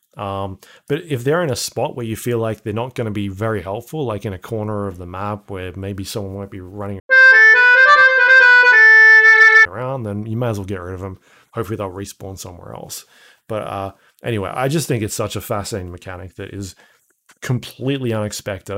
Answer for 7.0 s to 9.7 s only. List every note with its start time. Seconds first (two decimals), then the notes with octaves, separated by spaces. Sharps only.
7.11 C5
7.33 A4
7.54 B4
7.76 C5
7.86 D5
7.96 C5
8.08 C5
8.18 B4
8.28 C5
8.40 B4
8.63 B4
8.72 A4